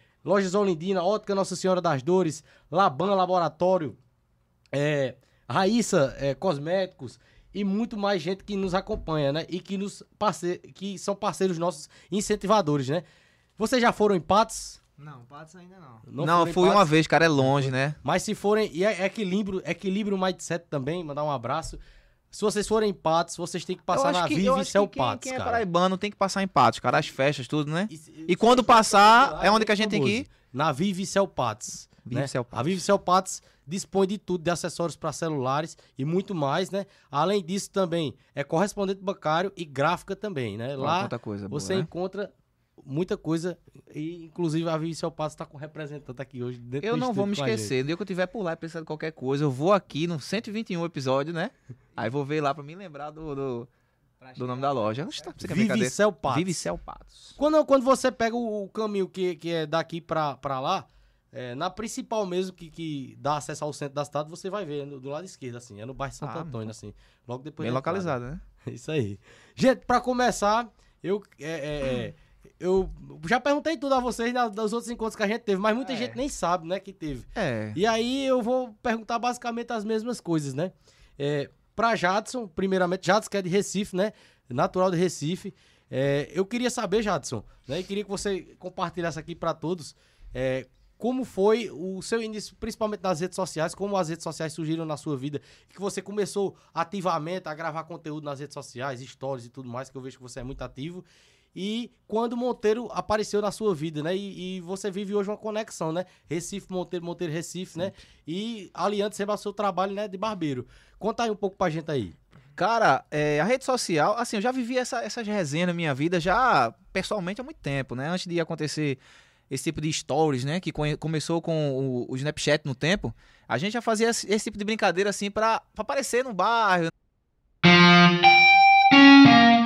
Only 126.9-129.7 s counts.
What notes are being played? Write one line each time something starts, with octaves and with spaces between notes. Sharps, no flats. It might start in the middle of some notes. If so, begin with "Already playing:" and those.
F3
G5
C#4
A#3